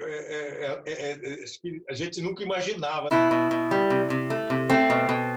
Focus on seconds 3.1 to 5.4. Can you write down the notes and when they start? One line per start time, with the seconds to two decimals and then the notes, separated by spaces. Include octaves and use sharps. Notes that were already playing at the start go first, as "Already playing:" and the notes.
3.11 B2 E4
3.31 B2
3.51 B2
3.71 G3
3.90 C3
4.10 C3
4.30 A3
4.50 C3
4.70 A3 C4
4.90 B2
5.09 B2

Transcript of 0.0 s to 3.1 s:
é, é, é, acho que a gente nunca imaginava,